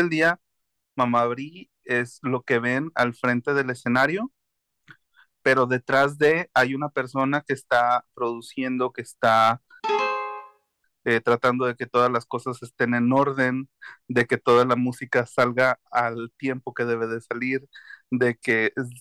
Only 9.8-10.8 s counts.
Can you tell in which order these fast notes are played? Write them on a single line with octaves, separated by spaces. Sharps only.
A4 G#4 C#5 C5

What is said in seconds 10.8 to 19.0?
eh, tratando de que todas las cosas estén en orden, de que toda la música salga al tiempo que debe de salir, de que